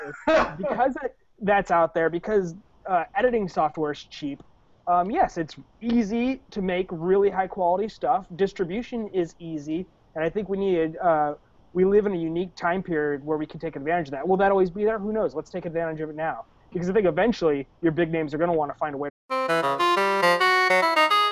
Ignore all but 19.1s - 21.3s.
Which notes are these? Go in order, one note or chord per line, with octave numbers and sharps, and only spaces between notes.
C4
E3
C#3
F4
G3
F3
F#4
F#3
E4
D#4
G#4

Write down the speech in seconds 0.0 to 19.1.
we because it, that's out there. Because uh, editing software is cheap. Um, yes, it's easy to make really high quality stuff. Distribution is easy, and I think we need. Uh, we live in a unique time period where we can take advantage of that. Will that always be there? Who knows? Let's take advantage of it now. Because I think eventually your big names are going to want to find a way